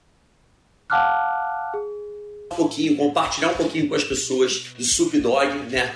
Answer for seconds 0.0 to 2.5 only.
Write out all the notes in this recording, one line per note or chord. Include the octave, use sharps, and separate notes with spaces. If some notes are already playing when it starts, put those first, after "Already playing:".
F5 F#5 A5 D6 F6 F#6
G#4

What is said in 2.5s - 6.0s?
pouquinho, compartilhar um pouquinho com as pessoas do Surf Dog, né?